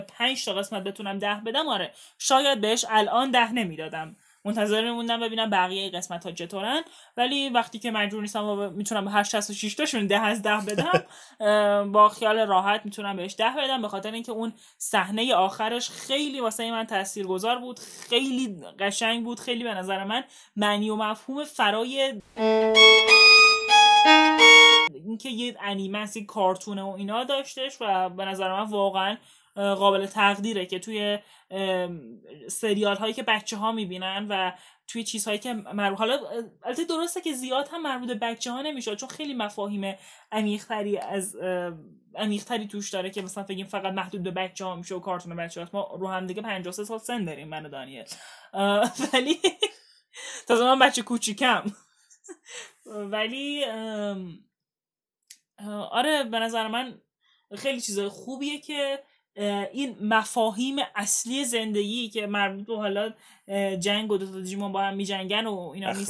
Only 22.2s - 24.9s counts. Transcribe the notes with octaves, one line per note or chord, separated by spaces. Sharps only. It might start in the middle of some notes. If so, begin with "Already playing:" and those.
A3
A4 C#6
D#6
G#5
D#4
A#4 C#6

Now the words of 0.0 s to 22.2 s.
5 تا قسمت بتونم ده بدم آره. شاید بهش الان ده نمی‌دادم. منتظر میموندم ببینم بقیه قسمت ها چطورن. ولی وقتی که مجبور نیستم می‌تونم به هر 66 تاشون ده از ده بدم اه، با خیال راحت می‌تونم بهش ده بدم. به خاطر اینکه اون صحنه آخرش خیلی واسه من تاثیرگذار بود خیلی قشنگ بود خیلی به نظر من معنی و مفهوم فرای